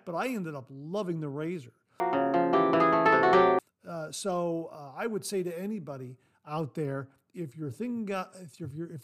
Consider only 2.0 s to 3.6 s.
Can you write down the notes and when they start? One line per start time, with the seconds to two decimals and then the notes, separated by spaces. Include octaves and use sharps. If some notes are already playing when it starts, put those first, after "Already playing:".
Already playing: F3 A#3 F#4
2.13 C#3
2.34 F3
2.53 E3 G4
2.73 E3
2.80 G#4
2.92 A3
3.06 A4
3.12 C3
3.23 F#4
3.33 F#3 G4